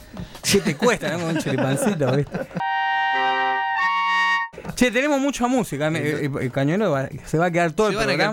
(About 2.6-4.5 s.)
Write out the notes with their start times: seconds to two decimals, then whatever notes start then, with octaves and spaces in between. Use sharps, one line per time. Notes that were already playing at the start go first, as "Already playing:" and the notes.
Already playing: G5 A#5
3.13 C4 G4
3.76 A#5 C#6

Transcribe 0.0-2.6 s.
¿Qué te cuesta, no? Con un choripancito, ¿viste?